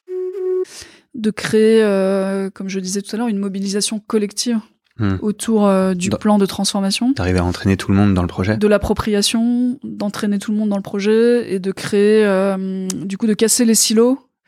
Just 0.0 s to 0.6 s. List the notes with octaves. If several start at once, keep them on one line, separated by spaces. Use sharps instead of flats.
F#4
G#4
F#4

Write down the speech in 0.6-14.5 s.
de créer, euh, comme je disais tout à l'heure, une mobilisation collective hmm. autour du plan de transformation. D'arriver à entraîner tout le monde dans le projet. De l'appropriation, d'entraîner tout le monde dans le projet et de créer, du coup, de casser les silos